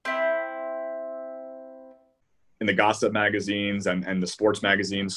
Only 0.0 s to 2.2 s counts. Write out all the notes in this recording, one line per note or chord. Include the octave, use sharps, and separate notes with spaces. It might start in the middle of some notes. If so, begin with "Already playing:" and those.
C4 E4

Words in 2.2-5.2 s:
in the gossip magazines and and the sports magazines.